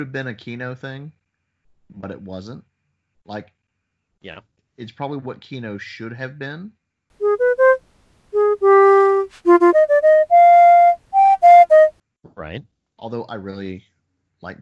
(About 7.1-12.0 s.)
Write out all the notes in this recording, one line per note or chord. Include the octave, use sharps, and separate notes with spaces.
G#4
B4
C5
G#4
G4
F4
F4
D#5
D5
D#5
F5
G5
F5
D#5